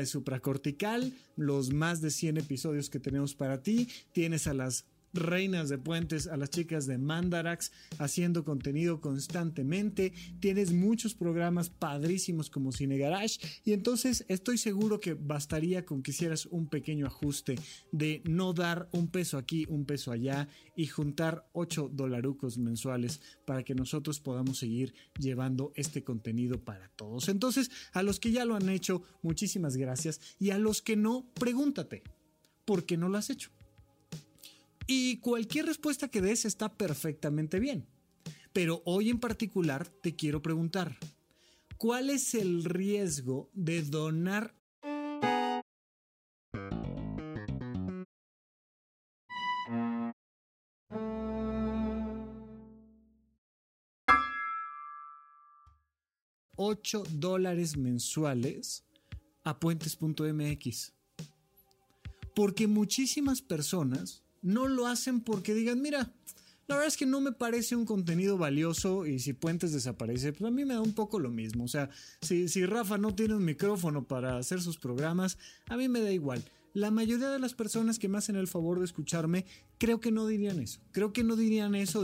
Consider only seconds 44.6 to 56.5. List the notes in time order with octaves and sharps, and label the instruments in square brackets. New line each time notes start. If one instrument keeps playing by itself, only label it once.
[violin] D4
[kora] B3 G#4 [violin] F#5 A#5
[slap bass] G2
A1
F1
G#1
D#3
G#2
C2
B2
F#2
F#3
[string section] B5
A#2
[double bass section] C2 A3
[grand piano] D6 E6 G#6 C7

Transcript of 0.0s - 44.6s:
supracortical, los más de 100 episodios que tenemos para ti, tienes a las reinas de puentes, a las chicas de Mandarax, haciendo contenido constantemente. Tienes muchos programas padrísimos como Cine Garage. Y entonces estoy seguro que bastaría con que hicieras un pequeño ajuste de no dar un peso aquí, un peso allá y juntar 8 dolarucos mensuales para que nosotros podamos seguir llevando este contenido para todos. Entonces, a los que ya lo han hecho, muchísimas gracias. Y a los que no, pregúntate, ¿por qué no lo has hecho? Y cualquier respuesta que des está perfectamente bien. Pero hoy en particular te quiero preguntar, ¿cuál es el riesgo de donar